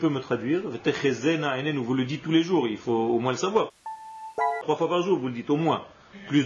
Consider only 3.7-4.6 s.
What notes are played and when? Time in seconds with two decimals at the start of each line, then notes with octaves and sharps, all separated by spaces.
3.86 A5
4.38 A4 F5 G#5 B5 B6